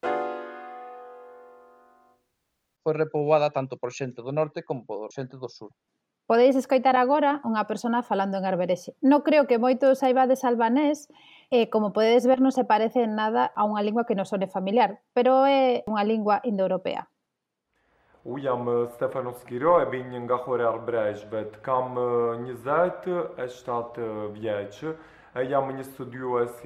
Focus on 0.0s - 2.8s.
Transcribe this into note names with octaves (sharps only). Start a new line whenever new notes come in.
B3 D4 F4 F#4 G#4